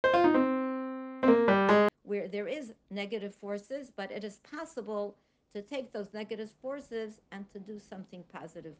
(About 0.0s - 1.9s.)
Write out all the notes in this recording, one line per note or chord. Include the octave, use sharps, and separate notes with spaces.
C5
F4
D#4
C4
C4
A#3
G3
G#3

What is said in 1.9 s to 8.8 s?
where there is negative forces, but it is possible to take those negative forces and to do something positive